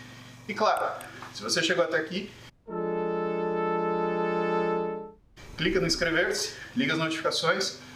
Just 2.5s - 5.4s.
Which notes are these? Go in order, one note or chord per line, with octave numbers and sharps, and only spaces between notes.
F3 G#3 D4 A4